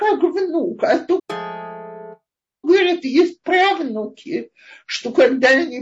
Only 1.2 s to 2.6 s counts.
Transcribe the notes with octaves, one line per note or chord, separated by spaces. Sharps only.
F3 G#3 A3 G#4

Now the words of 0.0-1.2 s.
как внук. А то,